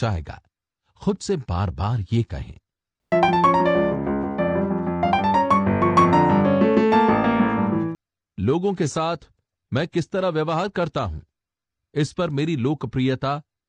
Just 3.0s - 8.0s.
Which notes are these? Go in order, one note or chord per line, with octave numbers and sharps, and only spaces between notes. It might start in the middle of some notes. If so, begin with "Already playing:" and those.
F3 E5
G5
F3 A5
C#4 C#6
A#5
F3
D5
C#2
C#3
C#2
C#2
F2 D5
G3
F2
F2
G2 F5
G5
G2
A5
C#4 A#5
G2 C#6
G1
F3 C#6
F2 C#6
D3 A#5
G2
C#4
A3
A3
A#3 A5
A1
A#3
A2
G2
E3